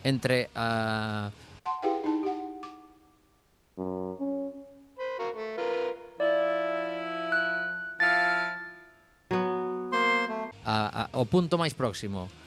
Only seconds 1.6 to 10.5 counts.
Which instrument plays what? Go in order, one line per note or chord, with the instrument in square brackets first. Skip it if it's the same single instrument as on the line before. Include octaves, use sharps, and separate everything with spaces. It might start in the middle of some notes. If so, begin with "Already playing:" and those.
[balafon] F#5 A5 C6
E4 G4 G#4 B4 F5 G5
D#4 E4 A5
G4 F#5
D6
[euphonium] F#2
C#4
[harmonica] C5 B5
F#4 A#4 F5
A3
F4 A#4 B4
[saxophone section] F3 E4 [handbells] D5
[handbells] F#6
[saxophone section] F3 E4 F5 [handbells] A6
[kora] F#3 B3
[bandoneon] A#3 C5 C6
A3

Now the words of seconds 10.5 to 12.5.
a, a, o punto máis próximo